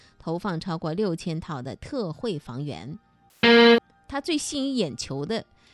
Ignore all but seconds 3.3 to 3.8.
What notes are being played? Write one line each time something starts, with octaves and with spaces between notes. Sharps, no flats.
A#3